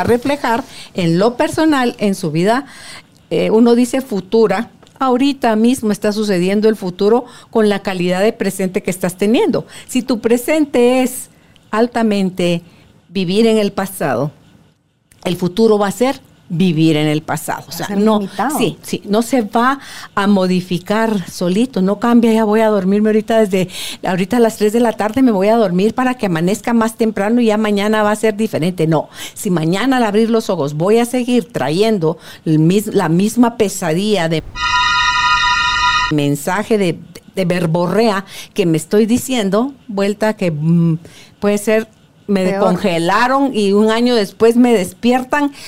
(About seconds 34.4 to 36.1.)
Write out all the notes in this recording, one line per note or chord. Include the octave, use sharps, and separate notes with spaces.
B5 D#6 F6 A#6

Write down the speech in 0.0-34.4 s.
reflejar en lo personal, en su vida, eh, uno dice futura, ahorita mismo está sucediendo el futuro con la calidad de presente que estás teniendo. Si tu presente es altamente vivir en el pasado, el futuro va a ser vivir en el pasado. O sea, no, sí, sí, no se va a modificar solito, no cambia, ya voy a dormirme ahorita desde, ahorita a las 3 de la tarde me voy a dormir para que amanezca más temprano y ya mañana va a ser diferente. No, si mañana al abrir los ojos voy a seguir trayendo la misma pesadilla de